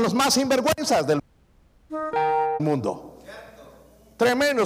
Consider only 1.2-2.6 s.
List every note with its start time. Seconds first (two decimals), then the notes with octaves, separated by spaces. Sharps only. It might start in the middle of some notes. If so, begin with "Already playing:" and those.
1.91 D#4
2.13 A#4 G5 A#5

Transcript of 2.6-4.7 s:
mundo. Tremendo,